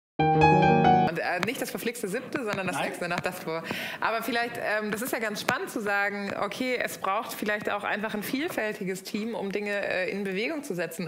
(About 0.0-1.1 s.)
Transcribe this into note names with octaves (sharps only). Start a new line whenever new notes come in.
D#3 G5
D#3
G#5
F#3
G5
A#3
F#3 F#5